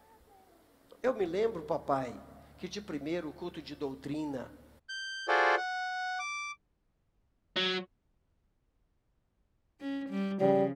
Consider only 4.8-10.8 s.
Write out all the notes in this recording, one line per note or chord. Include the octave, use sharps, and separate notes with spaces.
G6
F4 F#4 G#4 A4 C5 D5
F#5
D6
F#3
C#4
G3
C#3 F3 G3